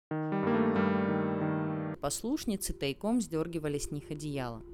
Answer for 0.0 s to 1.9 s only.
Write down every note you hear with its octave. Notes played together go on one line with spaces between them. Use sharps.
D#3
G3
G2 A#3
A3
G2 G3 A#3
D#3
D#3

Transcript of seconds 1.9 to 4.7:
послушницы, тайком сдергивали с них одеяло.